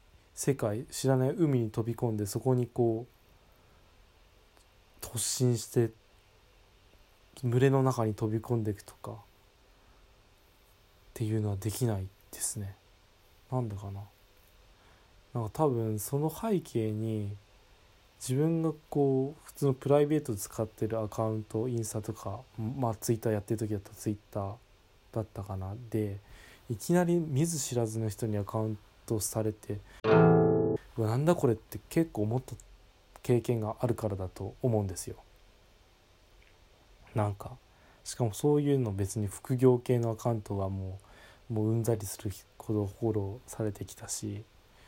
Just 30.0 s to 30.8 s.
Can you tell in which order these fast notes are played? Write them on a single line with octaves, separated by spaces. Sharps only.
A2 C3 E2